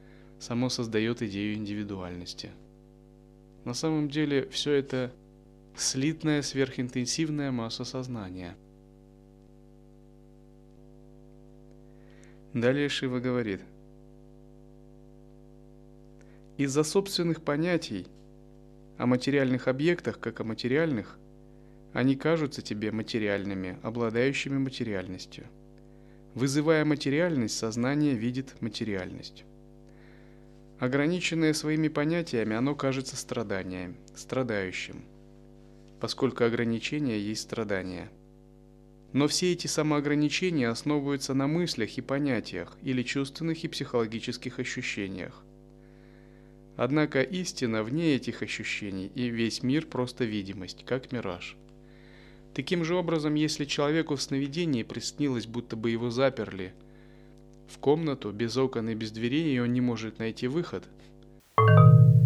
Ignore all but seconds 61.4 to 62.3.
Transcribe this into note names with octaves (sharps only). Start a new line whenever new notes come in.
A2
D#3
B2